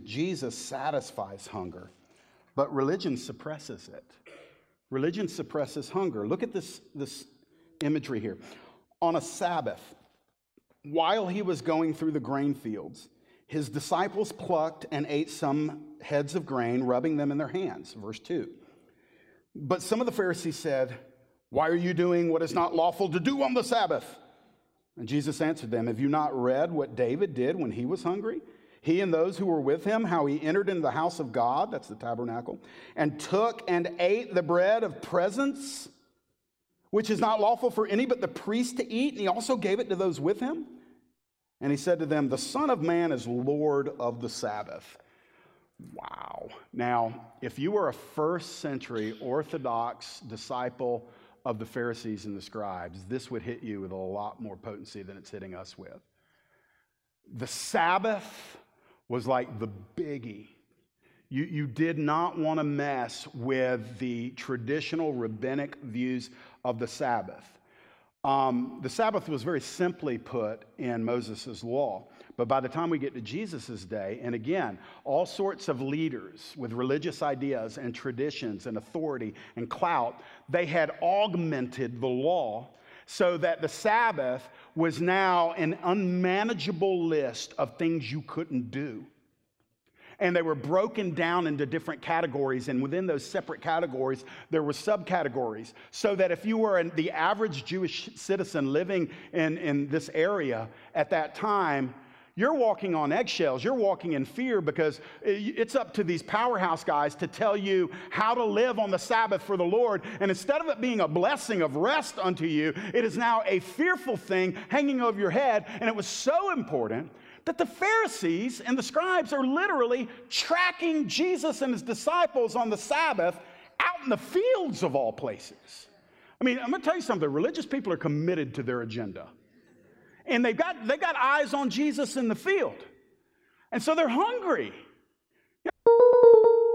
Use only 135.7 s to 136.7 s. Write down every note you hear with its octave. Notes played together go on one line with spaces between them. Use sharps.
A#4
B4
B4
A#4
A4
A#4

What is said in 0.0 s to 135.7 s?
Jesus satisfies hunger, but religion suppresses it. Religion suppresses hunger. Look at this, this imagery here. On a Sabbath, while he was going through the grain fields, his disciples plucked and ate some heads of grain, rubbing them in their hands. Verse 2. But some of the Pharisees said, Why are you doing what is not lawful to do on the Sabbath? And Jesus answered them, Have you not read what David did when he was hungry? He and those who were with him, how he entered into the house of God, that's the tabernacle, and took and ate the bread of presence, which is not lawful for any but the priest to eat, and he also gave it to those with him. And he said to them, The Son of Man is Lord of the Sabbath. Wow. Now, if you were a first century Orthodox disciple of the Pharisees and the scribes, this would hit you with a lot more potency than it's hitting us with. The Sabbath was like the biggie. You, you did not want to mess with the traditional rabbinic views of the Sabbath. Um, the Sabbath was very simply put in Moses' law. But by the time we get to Jesus' day, and again, all sorts of leaders with religious ideas and traditions and authority and clout, they had augmented the law so that the Sabbath was now an unmanageable list of things you couldn't do and they were broken down into different categories. And within those separate categories, there were subcategories. So that if you were an, the average Jewish citizen living in, in this area at that time, you're walking on eggshells. You're walking in fear because it's up to these powerhouse guys to tell you how to live on the Sabbath for the Lord. And instead of it being a blessing of rest unto you, it is now a fearful thing hanging over your head. And it was so important that the Pharisees and the scribes are literally tracking Jesus and his disciples on the Sabbath out in the fields of all places. I mean, I'm going to tell you something religious people are committed to their agenda. And they've got, they've got eyes on Jesus in the field. And so they're hungry. You